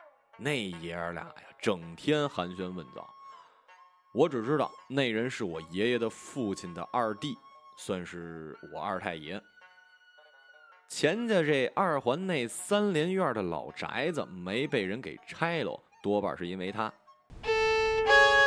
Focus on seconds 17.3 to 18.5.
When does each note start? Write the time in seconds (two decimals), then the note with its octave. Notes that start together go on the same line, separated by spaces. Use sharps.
17.45 A4
18.07 G#4 C#5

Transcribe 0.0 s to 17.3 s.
那爷儿俩呀，整天寒暄问道。我只知道那人是我爷爷的父亲的二弟，算是我二太爷。钱家这二环内三连院的老宅子没被人给拆了，多半是因为他。